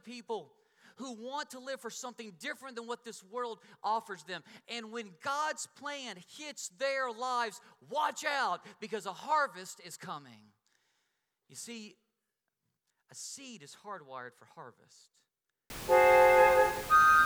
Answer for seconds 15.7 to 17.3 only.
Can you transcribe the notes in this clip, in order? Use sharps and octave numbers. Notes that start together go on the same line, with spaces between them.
F#4 G#4 C5 A5
D#6 F6 G6